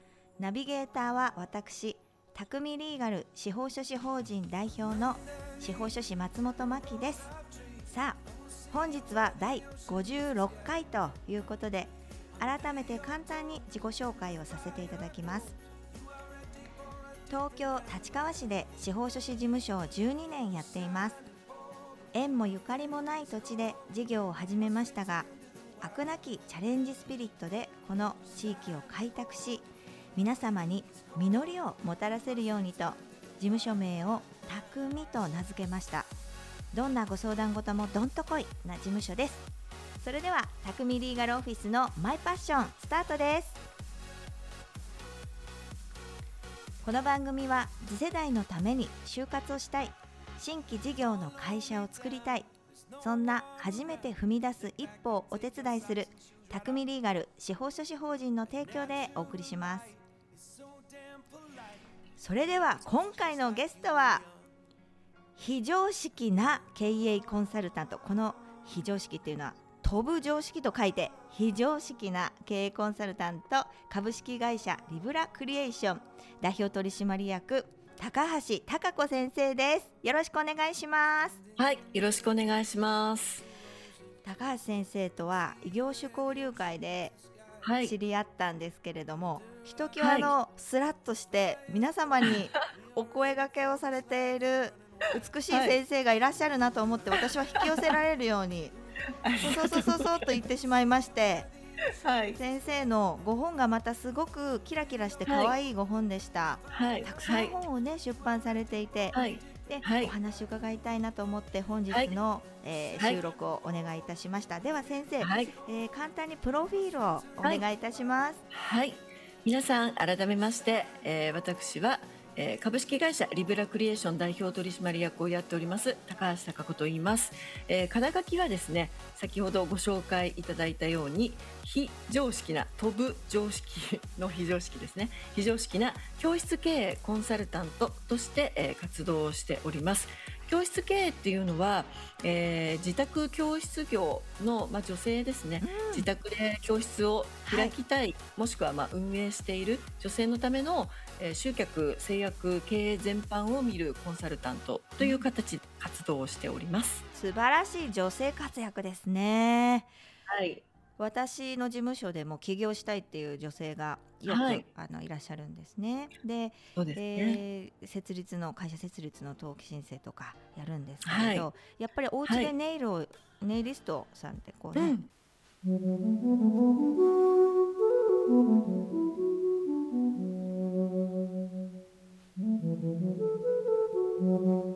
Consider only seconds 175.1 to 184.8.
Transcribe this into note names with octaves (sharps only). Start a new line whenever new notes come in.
F#3
F#3
A3
B3
A3
A3
B3
D4
F#4
A4
B4
A4
F#4
B3
A3
F#3
E4
F#4
F#4
D4
B3
F#3
F#3
A3
E3
E3
F#3
A4
B4
B4
A4
F#4
F#3
F#3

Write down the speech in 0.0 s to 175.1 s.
ナビゲーターは私匠リーガル司法書士法人代表の司法書士松本真希です。さあ 本日は第56回ということで 改めて簡単に自己紹介をさせていただきます。東京立川市で司法書士事務所を12年やっています。縁もゆかりもない土地で事業を始めましたが飽くなきチャレンジスピリットでこの地域を開拓し皆様に実りをもたらせるようにと事務所名を「匠」と名付けました。どんなご相談事もどんとこいな事務所です。それでは匠リーガルオフィスのマイパッションスタートです。この番組は次世代のために就活をしたい。新規事業の会社を作りたい。そんな初めて踏み出す一歩をお手伝いする匠リーガル司法書士法人の提供でお送りします。それでは今回のゲストは非常識な経営コンサルタントこの非常識っていうのは飛ぶ常識と書いて非常識な経営コンサルタント株式会社リブラクリエーション代表取締役高橋貴子先生です。よろしくお願いしますはい、よろしくお願いします。高橋先生とは異業種交流会ではい、知り合ったんですけれども、ひときわのスラッとして皆様にお声掛けをされている美しい先生がいらっしゃるなと思って、私は引き寄せられるように。そうそうそうそうと言ってしまいまして。はい、先生のご本がまたすごくキラキラして可愛いご本でした、はい、たくさん本をね、出版されていて、はい、で、はい。お話を伺いたいなと思って本日の、えーはい。収録をお願いいたしました、では先生、はい、えー簡単にプロフィールをお願いいたします、はい、皆さん改めまして、えー、私は、えー、株式会社リブラクリエーション代表取締役をやっております高橋貴子と言います、えー、肩書きはですね先ほどご紹介いただいたように非常識な飛ぶ常識の非常識ですね。非常識な教室経営コンサルタントとして、えー、活動をしております。教室経営っていうのは、えー、自宅教室業の、まあ、女性ですね、自宅で教室を開きたい、もしくはまあ運営している女性のための、えー集客製薬経営全般を見るコンサルタントという形で活動をしております。素晴らしい女性活躍ですね。はい、私の事務所でも起業したいっていう女性がよく、はい。あのいらっしゃるんですね。でそね。えー設立の会社設立の登記申請とかやるんですけれど、はやっぱりお家でネイルを、ネイリストさんってこうね、うん。